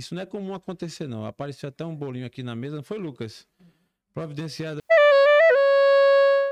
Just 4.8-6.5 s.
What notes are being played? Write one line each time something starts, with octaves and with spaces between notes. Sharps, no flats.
E5
D5
C#5
D5
E5
B4
C#5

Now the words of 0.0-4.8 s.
Isso não é comum acontecer, não. Apareceu até um bolinho aqui na mesa, não foi, Lucas? Providenciado